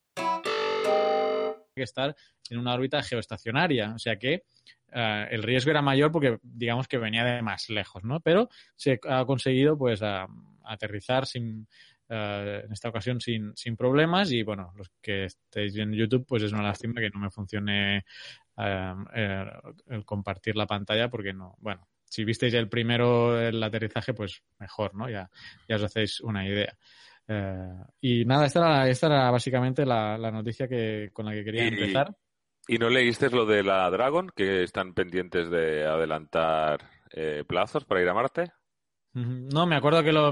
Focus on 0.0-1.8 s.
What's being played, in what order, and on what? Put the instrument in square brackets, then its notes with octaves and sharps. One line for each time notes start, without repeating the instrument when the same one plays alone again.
[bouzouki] F#3 E4
[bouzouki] D4 [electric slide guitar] G4 A4
[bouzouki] G#3 A#3 C4